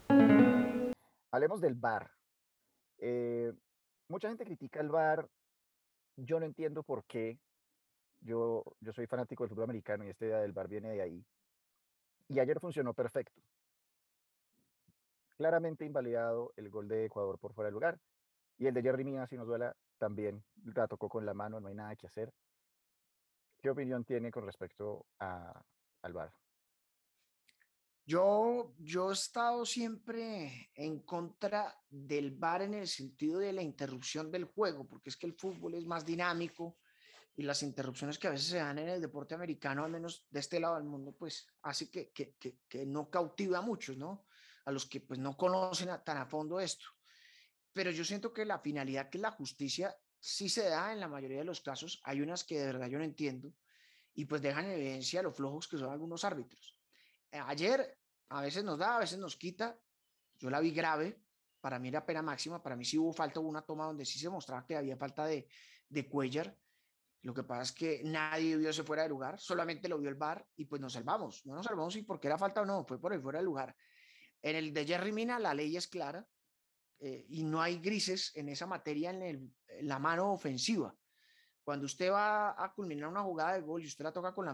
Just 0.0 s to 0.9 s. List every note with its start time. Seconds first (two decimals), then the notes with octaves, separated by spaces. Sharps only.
0.10 C#4
0.19 A3
0.29 G#3
0.39 B3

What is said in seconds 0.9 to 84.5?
Hablemos del VAR. Eh, mucha gente critica el VAR yo no entiendo por qué. Yo, yo soy fanático del fútbol americano y esta idea del bar viene de ahí. Y ayer funcionó perfecto. Claramente invalidado el gol de Ecuador por fuera de lugar. Y el de Jerry Mina, si nos duela, también la tocó con la mano, no hay nada que hacer. ¿Qué opinión tiene con respecto a, al VAR? Yo, yo he estado siempre en contra del VAR en el sentido de la interrupción del juego, porque es que el fútbol es más dinámico y las interrupciones que a veces se dan en el deporte americano, al menos de este lado del mundo, pues hace que, que, que, no cautiva a muchos, ¿no? A los que pues no conocen tan a fondo esto. Pero yo siento que la finalidad que es la justicia sí se da en la mayoría de los casos. Hay unas que de verdad yo no entiendo y pues dejan en evidencia lo flojos que son algunos árbitros. Eh, ayer a veces nos da, a veces nos quita. Yo la vi grave, para mí era pena máxima, para mí sí hubo falta, hubo una toma donde sí se mostraba que había falta de, de Cuellar. Lo que pasa es que nadie vio ese fuera de lugar, solamente lo vio el bar y pues nos salvamos. No nos salvamos y porque era falta o no, fue por el fuera de lugar. En el de Jerry Mina la ley es clara eh, y no hay grises en esa materia en, en la mano ofensiva. Cuando usted va a culminar una jugada de gol y usted la toca con la